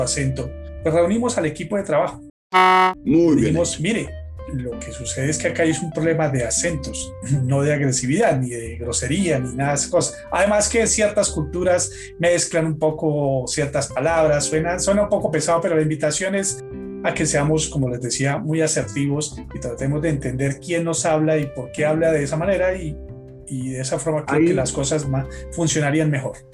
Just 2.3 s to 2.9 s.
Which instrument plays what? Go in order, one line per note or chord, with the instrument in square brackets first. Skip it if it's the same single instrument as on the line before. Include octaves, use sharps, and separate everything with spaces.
[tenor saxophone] F#3